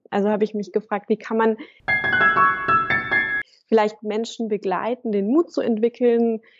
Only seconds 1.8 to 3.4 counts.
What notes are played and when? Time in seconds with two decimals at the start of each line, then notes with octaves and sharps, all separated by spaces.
1.88 G#6 C7
2.04 G#6
2.13 F#6
2.20 E6 G#6
2.36 C#6 E6
2.68 E6 G#6
2.90 A6 C#7
3.12 G#6 C7